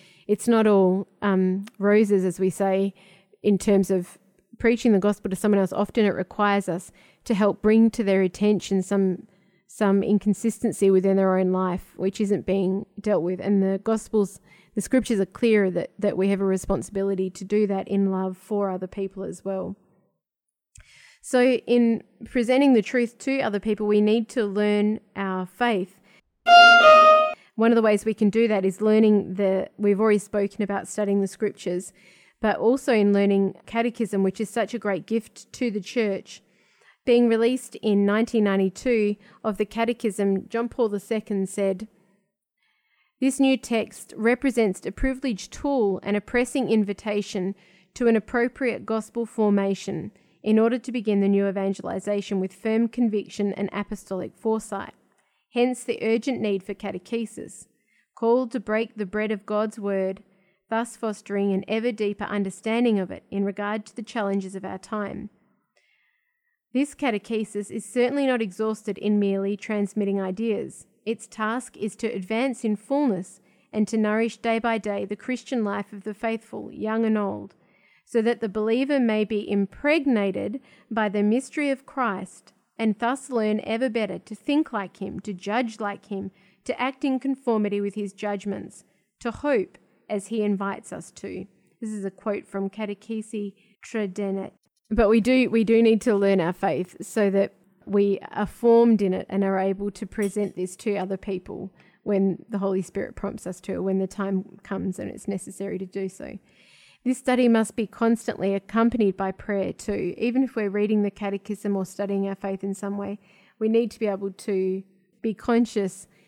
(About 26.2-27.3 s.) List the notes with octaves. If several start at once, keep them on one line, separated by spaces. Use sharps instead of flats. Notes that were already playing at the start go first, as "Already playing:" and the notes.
F5
D#5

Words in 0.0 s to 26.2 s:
It's not all um, roses, as we say, in terms of preaching the gospel to someone else. Often it requires us to help bring to their attention some some inconsistency within their own life, which isn't being dealt with. And the Gospels, the scriptures are clear that, that we have a responsibility to do that in love for other people as well. So, in presenting the truth to other people, we need to learn our faith.